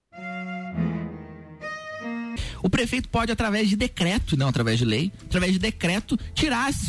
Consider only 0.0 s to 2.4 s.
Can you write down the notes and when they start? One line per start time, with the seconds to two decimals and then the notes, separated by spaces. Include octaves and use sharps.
0.14 F#3 F5
0.72 E2 E3 F3 G#3 A3 B3
1.07 D#3
1.61 D#5
2.00 A#3